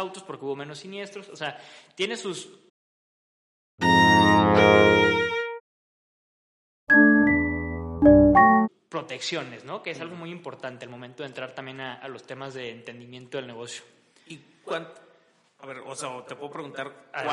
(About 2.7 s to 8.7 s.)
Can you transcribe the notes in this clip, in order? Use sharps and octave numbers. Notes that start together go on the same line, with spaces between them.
F2 G#2 A#5
A#4
A3 D4 G#6
E2 B6
B1 G2 D4 D5
F#3 A3 G5 C#6 A#6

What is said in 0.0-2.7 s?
autos porque hubo menos siniestros. O sea, tiene sus